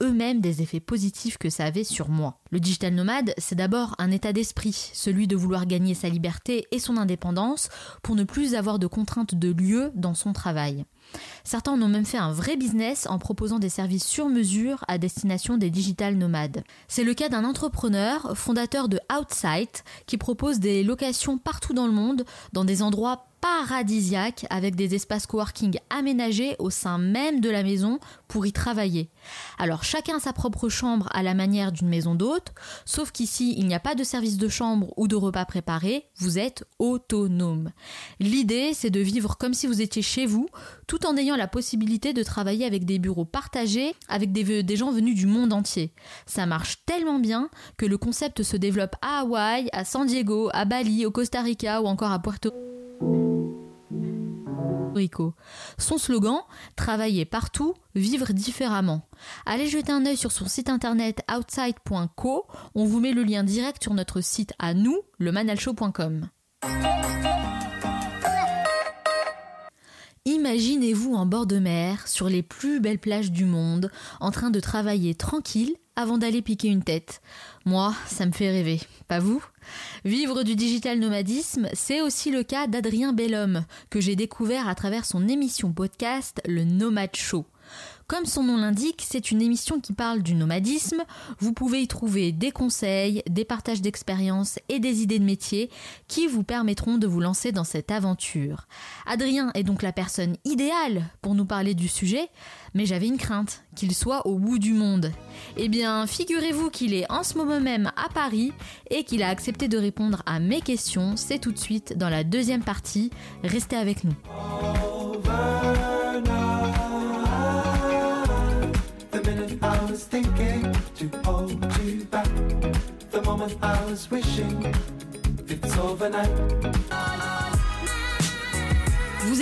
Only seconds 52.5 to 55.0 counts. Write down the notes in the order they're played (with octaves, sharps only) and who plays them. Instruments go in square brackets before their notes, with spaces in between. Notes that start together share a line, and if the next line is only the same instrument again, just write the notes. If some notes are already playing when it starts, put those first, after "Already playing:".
Already playing: [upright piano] B3
[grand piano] E3 B3 A4 [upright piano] F#3
[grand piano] E3 A3 F#4
[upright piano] C#3
E3
F#3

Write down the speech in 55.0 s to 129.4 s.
Rico. Son slogan Travailler partout, vivre différemment. Allez jeter un œil sur son site internet outside.co. On vous met le lien direct sur notre site à nous, le manalshow.com. Imaginez-vous en bord de mer, sur les plus belles plages du monde, en train de travailler tranquille avant d'aller piquer une tête. Moi, ça me fait rêver. Pas vous? Vivre du digital nomadisme, c'est aussi le cas d'Adrien Bellhomme, que j'ai découvert à travers son émission podcast Le Nomad Show. Comme son nom l'indique, c'est une émission qui parle du nomadisme. Vous pouvez y trouver des conseils, des partages d'expériences et des idées de métier qui vous permettront de vous lancer dans cette aventure. Adrien est donc la personne idéale pour nous parler du sujet, mais j'avais une crainte, qu'il soit au bout du monde. Eh bien, figurez-vous qu'il est en ce moment même à Paris et qu'il a accepté de répondre à mes questions. C'est tout de suite dans la deuxième partie. Restez avec nous. Vous